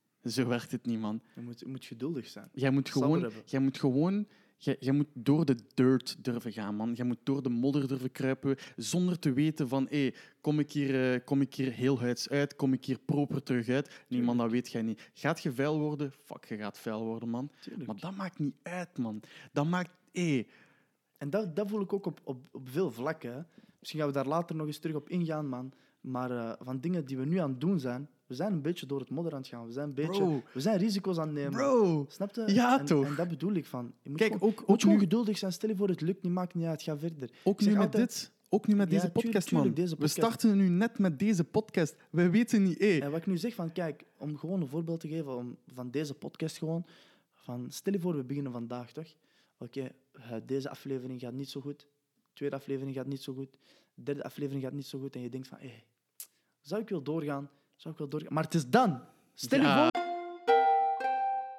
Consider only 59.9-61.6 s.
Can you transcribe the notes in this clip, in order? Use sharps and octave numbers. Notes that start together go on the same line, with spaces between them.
F4 F5
A#4 E5 G5
C5 G5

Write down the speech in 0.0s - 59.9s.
Zo werkt het niet, man. Je moet, je moet geduldig zijn. Jij moet gewoon... Jij moet gewoon Jij, jij moet door de dirt durven gaan, man. Jij moet door de modder durven kruipen, zonder te weten van, hé, kom, ik hier, eh, kom ik hier heel huids uit? Kom ik hier proper terug uit? Nee, man, dat weet jij niet. Gaat je vuil worden? Fuck, je gaat vuil worden, man. Tuurlijk. Maar dat maakt niet uit, man. Dat maakt... hé, En dat, dat voel ik ook op, op, op veel vlakken. hè. Misschien gaan we daar later nog eens terug op ingaan, man. Maar eh, van dingen die we nu aan het doen zijn, we zijn een beetje door het modder aan het gaan. We zijn, een beetje, Bro. we zijn risico's aan het nemen. Bro! Snap je? Ja, en, toch? En dat bedoel ik van. Je moet Kijk, gewoon, ook- moet ook nu- geduldig zijn. Stel je voor, het lukt niet, maakt niet uit, ga verder. Ook nu met altijd- dit. Ook nu met Ja, deze podcast, tuurlijk, man. deze We starten nu net met deze podcast. Wij weten niet, hé. En wat ik nu zeg van, kijk, om gewoon een voorbeeld te geven om, van deze podcast gewoon. Van, stel je voor, we beginnen vandaag, toch? Oké, eh, deze aflevering gaat niet zo goed. Tweede aflevering gaat niet zo goed. Derde aflevering gaat niet zo goed. En je denkt van, hé, zou ik wel doorgaan? Zou ik wel doorgaan? Maar het is dan. Stel Ja.